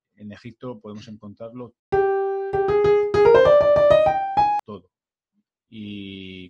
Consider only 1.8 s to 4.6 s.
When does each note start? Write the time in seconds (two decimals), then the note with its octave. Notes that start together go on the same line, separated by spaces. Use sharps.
1.92 G4
2.53 G4
2.68 G#4
2.84 G#4
3.14 G#4
3.25 A#4
3.35 C5
3.45 D5
3.61 D5
3.76 D5
3.91 D#5
4.06 G5
4.37 G#5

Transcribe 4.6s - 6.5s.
todo. Y